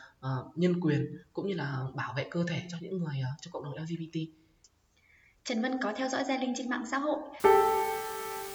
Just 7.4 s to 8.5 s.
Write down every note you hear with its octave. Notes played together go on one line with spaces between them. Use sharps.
G4 A4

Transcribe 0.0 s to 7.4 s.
uh, nhân quyền cũng như là bảo vệ cơ thể cho những người uh, trong cộng đồng LGBT. Trần Vân có theo dõi Gia Linh trên mạng xã hội